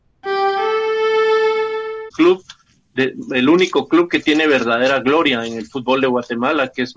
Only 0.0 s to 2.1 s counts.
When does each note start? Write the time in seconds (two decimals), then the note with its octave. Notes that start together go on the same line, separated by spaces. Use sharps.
0.25 G4
0.59 A4